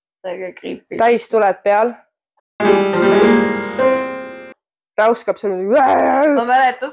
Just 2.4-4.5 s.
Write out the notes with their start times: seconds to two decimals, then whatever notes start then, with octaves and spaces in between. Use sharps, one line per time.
2.60 G#3
2.65 G3
2.93 F3
3.02 G3
3.12 G#3
3.22 A#3
3.79 C4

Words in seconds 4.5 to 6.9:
räuskab seal ma mäletan.